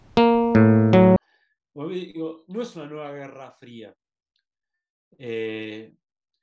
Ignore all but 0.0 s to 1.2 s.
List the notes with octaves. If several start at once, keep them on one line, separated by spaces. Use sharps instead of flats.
A#3
A2
F#3